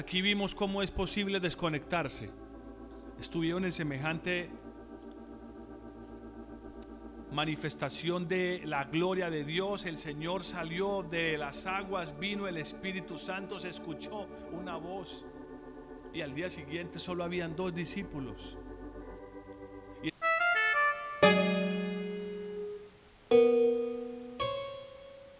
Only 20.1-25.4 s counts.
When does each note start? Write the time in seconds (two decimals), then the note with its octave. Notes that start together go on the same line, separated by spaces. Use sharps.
20.23 E5
20.40 F5
20.55 A4
20.74 D5
21.23 F#3 G#3 G#4 D5 G#5
23.31 B3 A#4
24.40 C5 C#5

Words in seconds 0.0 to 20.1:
aquí vimos cómo es posible desconectarse. Estuvieron en semejante manifestación de la gloria de Dios, el Señor salió de las aguas, vino el Espíritu Santo, se escuchó una voz y al día siguiente solo habían dos discípulos. Y